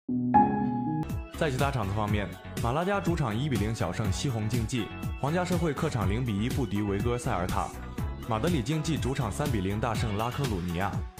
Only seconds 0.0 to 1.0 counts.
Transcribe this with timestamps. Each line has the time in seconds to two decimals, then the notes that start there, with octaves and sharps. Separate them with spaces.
0.09 B2
0.34 C#2 G#5
0.60 B2
0.86 D#3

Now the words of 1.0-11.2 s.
在其他场次方面，马拉加主场一比零小胜西红竞技，皇家社会客场零比一不敌维戈塞尔塔，马德里竞技主场三比零大胜拉科鲁尼亚，